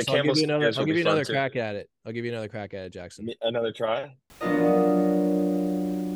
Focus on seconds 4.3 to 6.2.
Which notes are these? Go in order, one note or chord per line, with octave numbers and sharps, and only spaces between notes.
F#3 B3 D4 F4 A#4 D#5